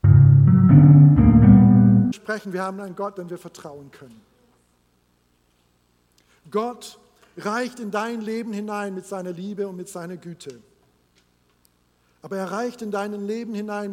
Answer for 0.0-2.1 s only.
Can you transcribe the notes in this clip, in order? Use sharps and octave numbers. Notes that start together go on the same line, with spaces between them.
G#2 C#3
F#3
D3 B3 C#4 D4
D1 A2 A#3
A#2 G3 B3